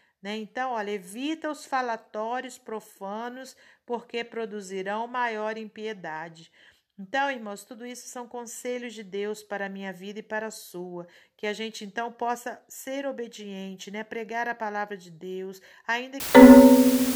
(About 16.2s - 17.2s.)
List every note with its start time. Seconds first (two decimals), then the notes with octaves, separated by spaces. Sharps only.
16.35 B3 C4 G#4 B4 C#5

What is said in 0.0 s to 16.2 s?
Né? Então, olha, evita os falatórios profanos, porque produzirão maior impiedade. Então, irmãos, tudo isso são conselhos de Deus para a minha vida e para a sua, que a gente então possa ser obediente, né, pregar a palavra de Deus, ainda